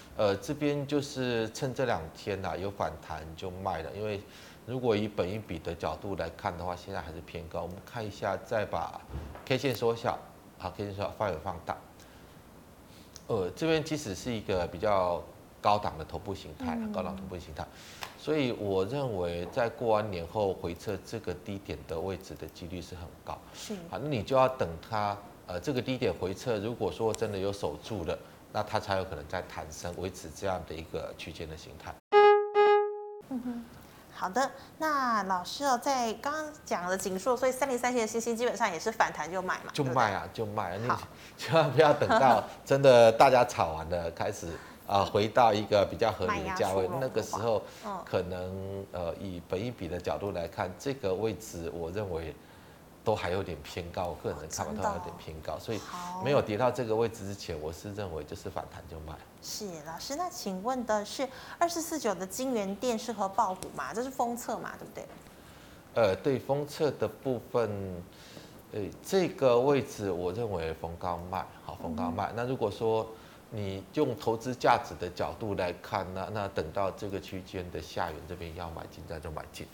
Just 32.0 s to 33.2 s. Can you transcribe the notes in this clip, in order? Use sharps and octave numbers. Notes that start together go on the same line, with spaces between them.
G#4
G#4